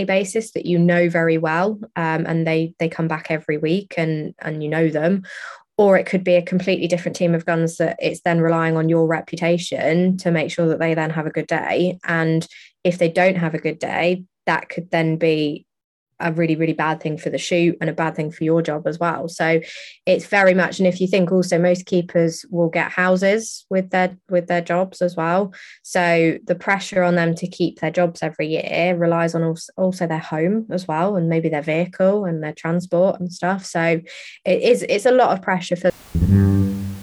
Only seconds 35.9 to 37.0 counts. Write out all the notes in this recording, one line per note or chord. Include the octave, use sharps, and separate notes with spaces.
E2
F2
G2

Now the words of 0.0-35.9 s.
basis that you know very well um, and they they come back every week and and you know them or it could be a completely different team of guns that it's then relying on your reputation to make sure that they then have a good day and if they don't have a good day that could then be a really really bad thing for the shoot and a bad thing for your job as well. So it's very much and if you think also most keepers will get houses with their with their jobs as well. So the pressure on them to keep their jobs every year relies on also, their home as well and maybe their vehicle and their transport and stuff. So it is it's a lot of pressure for